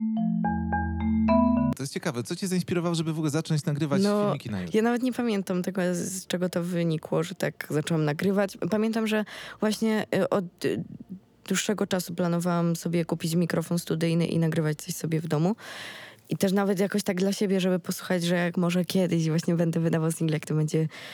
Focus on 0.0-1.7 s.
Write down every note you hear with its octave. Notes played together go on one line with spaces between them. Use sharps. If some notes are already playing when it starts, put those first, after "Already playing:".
Already playing: A3
F3
E2
E2
A3
B3 E5
D3